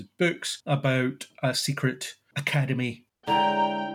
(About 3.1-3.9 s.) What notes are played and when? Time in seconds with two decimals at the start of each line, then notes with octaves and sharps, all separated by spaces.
3.27 D3 G#3 E4 C#5 G5 A#5